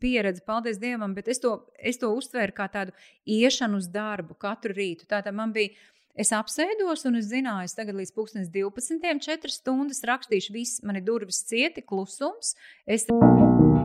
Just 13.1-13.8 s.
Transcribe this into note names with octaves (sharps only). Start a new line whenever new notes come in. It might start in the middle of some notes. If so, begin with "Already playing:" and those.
Already playing: A#3
B1
B1
D#2